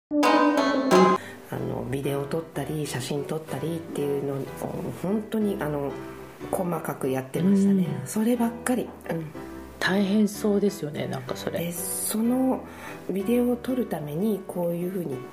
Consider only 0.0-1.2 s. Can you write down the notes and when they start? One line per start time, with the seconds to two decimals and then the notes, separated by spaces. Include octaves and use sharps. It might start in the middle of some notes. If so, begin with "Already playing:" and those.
0.11 D4
0.23 G#3 B3 D#4
0.33 D4
0.57 A3 C#4
0.68 C#4
0.74 C4
0.91 F#3 C4 E4
0.95 G#4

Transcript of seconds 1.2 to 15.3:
あのビデオを撮ったり写真撮ったりっていうのを本当にあの細かくやってましたね、うん。そればっかり、うん。大変そうですよねなんかそれ。でそのビデオを撮るためにこういうふうに